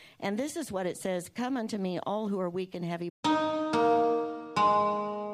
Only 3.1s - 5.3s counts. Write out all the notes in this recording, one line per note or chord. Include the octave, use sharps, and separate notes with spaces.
D#4
A#3
G#3